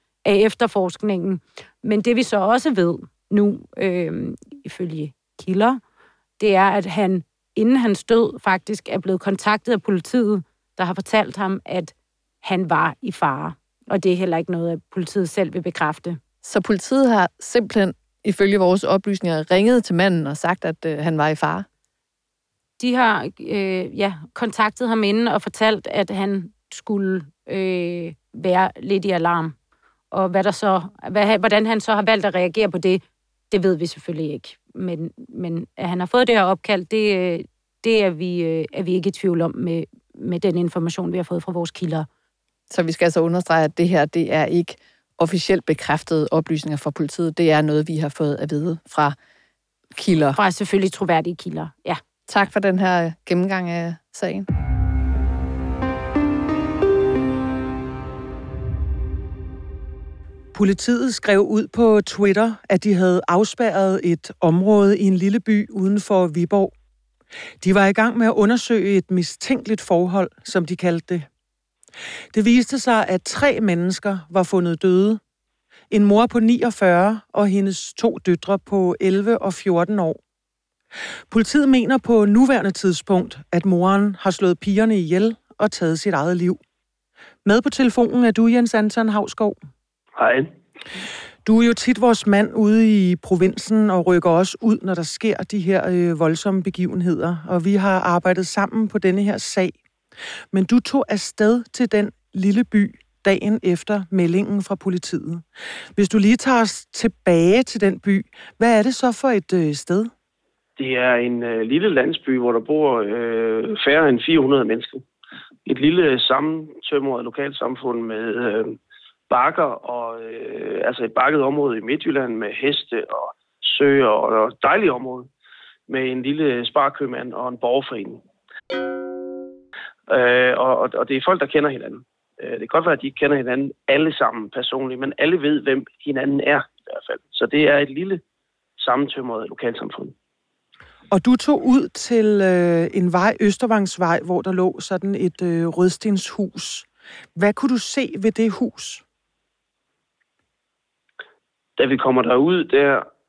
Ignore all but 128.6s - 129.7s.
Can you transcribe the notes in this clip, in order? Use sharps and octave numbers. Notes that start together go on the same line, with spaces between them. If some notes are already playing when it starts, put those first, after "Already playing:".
C#4 F#4 C5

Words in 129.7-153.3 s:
Øh, og, og det er folk, der kender hinanden. Øh, det kan godt være, at de ikke kender hinanden alle sammen personligt, men alle ved, hvem hinanden er i hvert fald. Så det er et lille sammentømret lokalsamfund. Og du tog ud til øh, en vej, Østervangsvej, hvor der lå sådan et øh, rødstenshus. Hvad kunne du se ved det hus? Da vi kommer derud, der